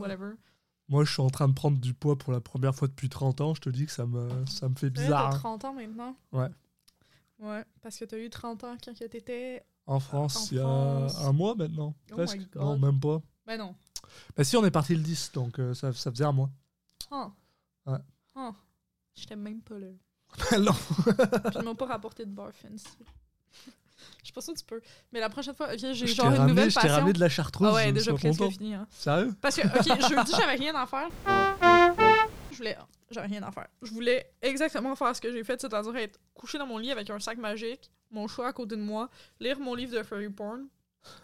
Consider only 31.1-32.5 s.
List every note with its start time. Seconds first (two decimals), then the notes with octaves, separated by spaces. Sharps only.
31.27 A#2 G3 G4
31.62 A#2 A3 F4
31.98 A#2 G3 A4